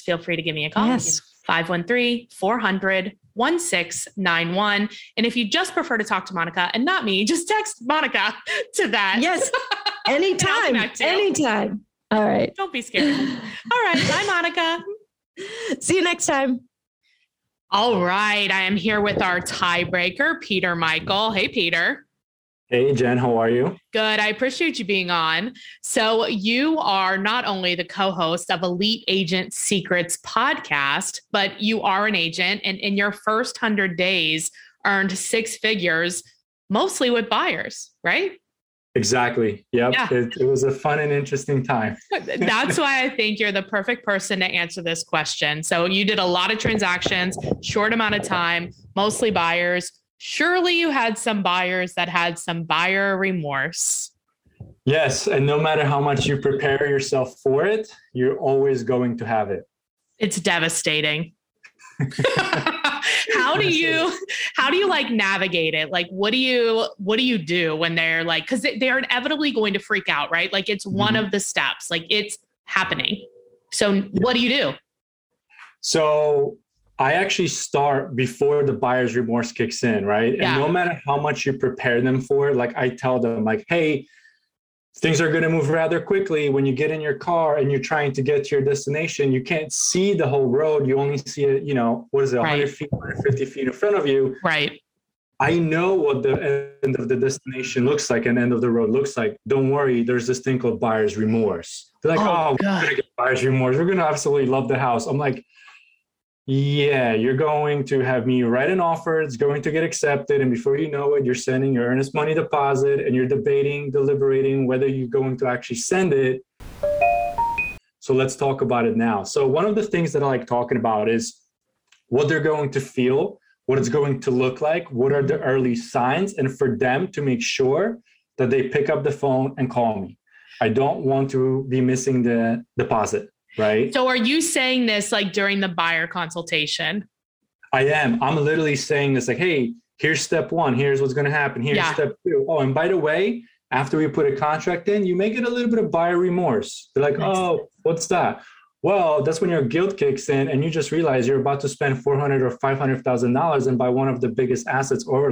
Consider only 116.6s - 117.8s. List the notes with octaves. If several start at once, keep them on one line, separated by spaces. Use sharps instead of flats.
D5
D5 F5 D#7
A#5
D#7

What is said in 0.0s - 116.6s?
Feel free to give me a call. Yes. 513 400 1691. And if you just prefer to talk to Monica and not me, just text Monica to that. Yes. Anytime. Anytime. All right. Don't be scared. All right. Bye, Monica. See you next time. All right. I am here with our tiebreaker, Peter Michael. Hey, Peter. Hey, Jen, how are you? Good. I appreciate you being on. So, you are not only the co host of Elite Agent Secrets podcast, but you are an agent. And in your first 100 days, earned six figures, mostly with buyers, right? Exactly. Yep. Yeah. It, it was a fun and interesting time. That's why I think you're the perfect person to answer this question. So, you did a lot of transactions, short amount of time, mostly buyers. Surely you had some buyers that had some buyer remorse. Yes. And no matter how much you prepare yourself for it, you're always going to have it. It's devastating. how do you how do you like navigate it like what do you what do you do when they're like because they're inevitably going to freak out right like it's one Mhm. of the steps like it's happening so what do you do So I actually start before the buyer's remorse kicks in, right? Yeah. And no matter how much you prepare them for like I tell them, like, hey, things are going to move rather quickly when you get in your car and you're trying to get to your destination. You can't see the whole road. You only see it, you know, what is it, 100 Right. feet, 150 feet in front of you. right I know what the end of the destination looks like and end of the road looks like. Don't worry, there's this thing called buyer's remorse. They're like, Oh, oh, we're gonna get buyer's remorse. We're gonna absolutely love the house. I'm like, yeah, you're going to have me write an offer. It's going to get accepted, and before you know it, you're sending your earnest money deposit, and you're debating, deliberating whether you're going to actually send it.